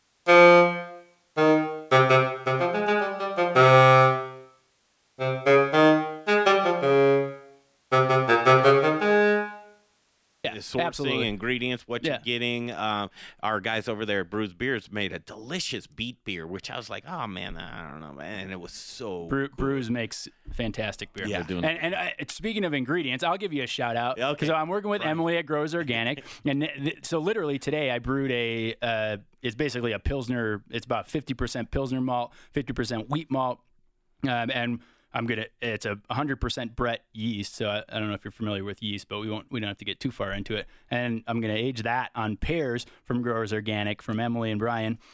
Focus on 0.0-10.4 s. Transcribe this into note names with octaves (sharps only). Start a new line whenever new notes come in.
F3
D#3
C3
C3
C3
F3
G#3
G#3
G3
G3
F3
C3
C3
C#3
D#3
G#3
G3
F3
C#3
C3
C3
A#2
C3
C#3
D#3
G#3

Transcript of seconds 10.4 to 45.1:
Yeah, The sourcing absolutely. ingredients, what Yeah. you're getting. Um, our guys over there at Bruz Beers made a delicious beet beer, which I was like, oh man, I don't know, man, and it was so Brew, Bruz makes fantastic beer. Yeah. doing- and and uh, speaking of ingredients, I'll give you a shout out. Okay. So I'm working with Emily at Growers Organic, and th- so literally today I brewed a. Uh, it's basically a pilsner. It's about 50% pilsner malt, 50% wheat malt, um, and I'm gonna. It's a 100% Brett yeast. So I, I don't know if you're familiar with yeast, but we won't. We don't have to get too far into it. And I'm gonna age that on pears from Growers Organic from Emily and Brian.